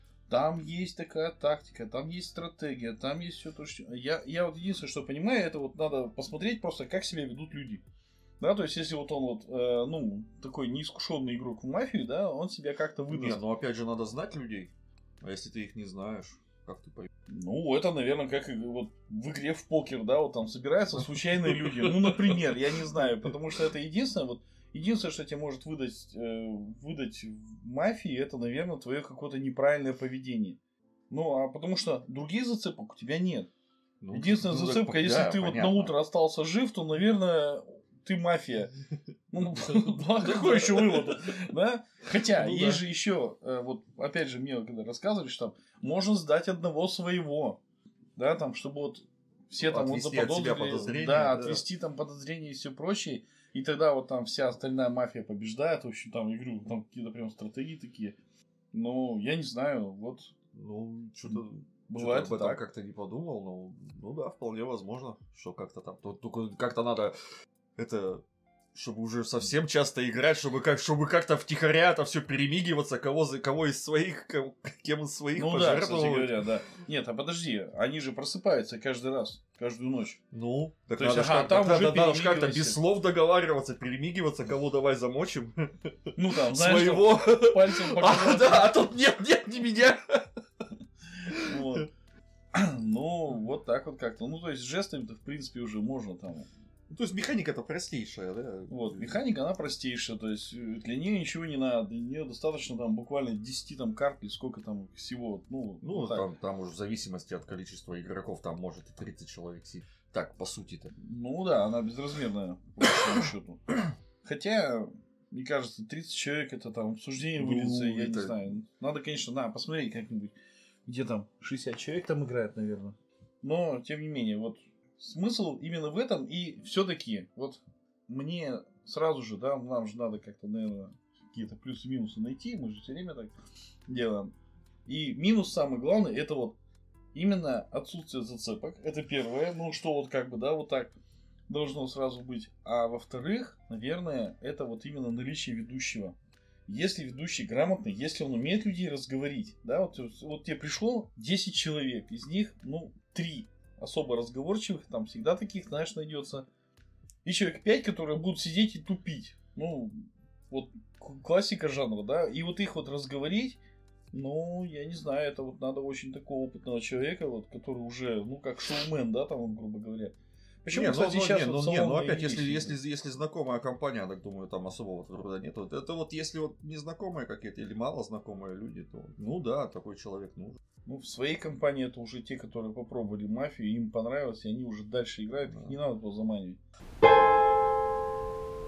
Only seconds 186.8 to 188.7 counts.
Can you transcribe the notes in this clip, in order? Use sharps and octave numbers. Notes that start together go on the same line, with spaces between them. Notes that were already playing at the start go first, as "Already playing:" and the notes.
A4 C5 G#5